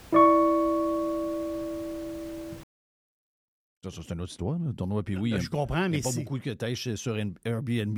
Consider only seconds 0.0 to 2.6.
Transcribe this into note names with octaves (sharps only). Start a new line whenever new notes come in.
E4 D5 C#6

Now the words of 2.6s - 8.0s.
Ça, ça, c'est une autre histoire, là. Tournoi y a- Ben, je comprends, il y a pas beaucoup que tu sur Airbnb